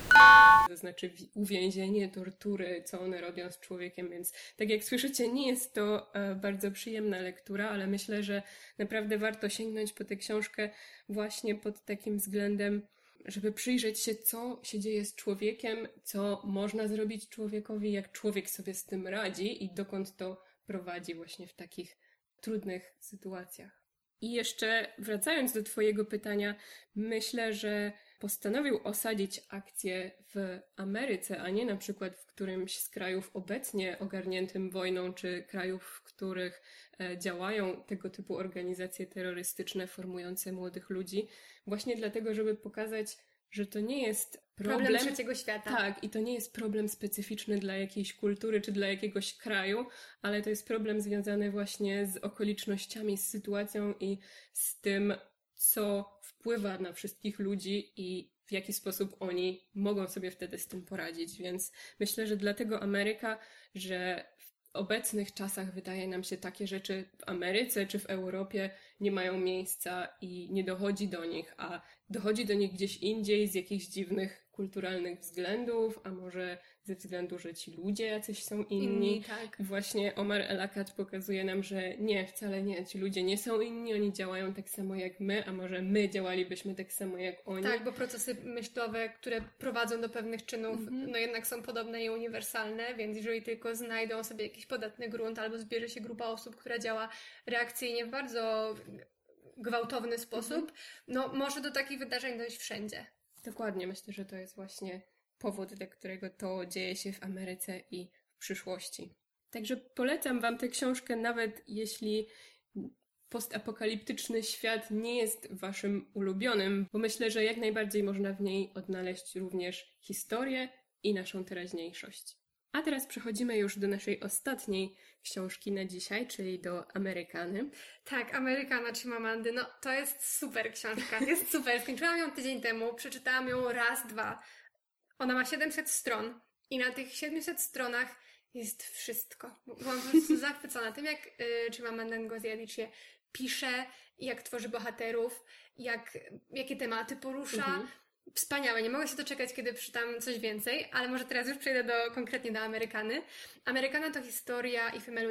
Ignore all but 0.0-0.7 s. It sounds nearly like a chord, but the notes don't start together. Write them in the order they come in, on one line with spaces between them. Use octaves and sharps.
F#6 A5 C#6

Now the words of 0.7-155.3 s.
to znaczy uwięzienie, tortury, co one robią z człowiekiem, więc tak jak słyszycie, nie jest to e, bardzo przyjemna lektura, ale myślę, naprawdę warto sięgnąć po tę książkę właśnie pod takim względem, żeby przyjrzeć się, co się dzieje z człowiekiem, co można zrobić człowiekowi, jak człowiek sobie z tym radzi i dokąd to prowadzi właśnie w takich trudnych sytuacjach. I jeszcze wracając do Twojego pytania, myślę, że postanowił osadzić akcję w Ameryce, a nie na przykład w którymś z krajów obecnie ogarniętym wojną, czy krajów, w których e, działają tego typu organizacje terrorystyczne formujące młodych ludzi, właśnie dlatego, żeby pokazać, że to nie jest problem, problem trzeciego świata. Tak, i to nie jest problem specyficzny dla jakiejś kultury czy dla jakiegoś kraju, ale to jest problem związany właśnie z okolicznościami, z sytuacją i z tym, co wpływa na wszystkich ludzi i w jaki sposób oni mogą sobie wtedy z tym poradzić. Więc myślę, że dlatego Ameryka, że w obecnych czasach wydaje nam się takie rzeczy w Ameryce czy w Europie nie mają miejsca i nie dochodzi do nich, a dochodzi do nich gdzieś indziej z jakichś dziwnych kulturalnych względów, a może ze względu, że ci ludzie jacyś są inni. inni tak. I właśnie Omar El-Akkad pokazuje nam, że nie, wcale nie, ci ludzie nie są inni, oni działają tak samo jak my, a może my działalibyśmy tak samo jak oni. Tak, bo procesy myślowe, które prowadzą do pewnych czynów, mhm. no jednak są podobne i uniwersalne, więc jeżeli tylko znajdą sobie jakiś podatny grunt albo zbierze się grupa osób, która działa reakcyjnie w bardzo gwałtowny sposób, mhm. no może do takich wydarzeń dojść wszędzie. Dokładnie, myślę, że to jest właśnie powód, dla którego to dzieje się w Ameryce i w przyszłości. Także polecam Wam tę książkę, nawet jeśli postapokaliptyczny świat nie jest Waszym ulubionym, bo myślę, że jak najbardziej można w niej odnaleźć również historię i naszą teraźniejszość. A teraz przechodzimy już do naszej ostatniej książki na dzisiaj, czyli do Amerykany. Tak, Amerykana Chimamandy. No, to jest super książka. Jest super. Skończyłam ją tydzień temu, przeczytałam ją raz, dwa. Ona ma 700 stron i na tych 700 stronach jest wszystko. Byłam po prostu zachwycona tym, jak y, Chimamanda Ngozi Adichie pisze, jak tworzy bohaterów, jak, jakie tematy porusza. Mhm. Wspaniałe, nie mogę się doczekać, kiedy przeczytam coś więcej, ale może teraz już przejdę do, konkretnie do Amerykany. Amerykana to historia Ifemelu